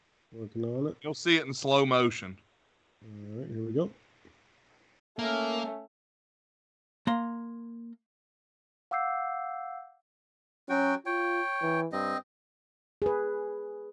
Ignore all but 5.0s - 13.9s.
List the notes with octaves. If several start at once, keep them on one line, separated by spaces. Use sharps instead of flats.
A3 A#3 C#4
A#3 A#5 C6
F5 F#5 D6 E6 G6 C7
F#3 C#4 F#4 G5
F4 C#5 G5
E3
G2 C4 D#5
G#4 B4